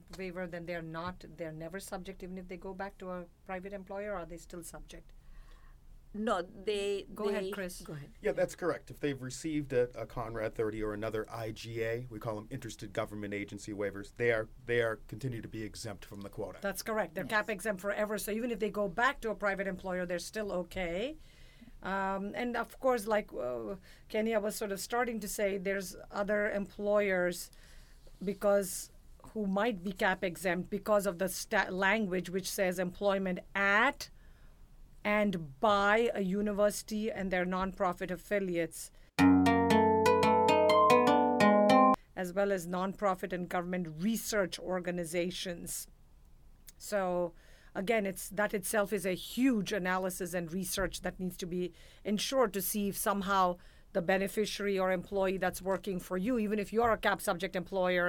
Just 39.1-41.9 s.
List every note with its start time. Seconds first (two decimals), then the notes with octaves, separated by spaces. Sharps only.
39.19 F#2
39.46 A#3
39.70 A3
40.06 B4
40.23 A3
40.48 D#4
40.69 C6
40.90 B3
41.07 D4
41.40 G#3
41.69 C4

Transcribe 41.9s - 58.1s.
as well as nonprofit and government research organizations. So, again, it's that itself is a huge analysis and research that needs to be ensured to see if somehow the beneficiary or employee that's working for you, even if you're a cap subject employer